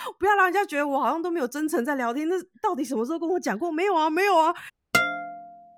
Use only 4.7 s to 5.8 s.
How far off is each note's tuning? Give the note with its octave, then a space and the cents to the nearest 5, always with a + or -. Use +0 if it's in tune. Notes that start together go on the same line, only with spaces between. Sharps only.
F5 -5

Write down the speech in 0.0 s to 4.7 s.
不要让人家觉得我好像都没有真诚在聊天。那到底什么时候跟我讲过？没有啊，没有啊。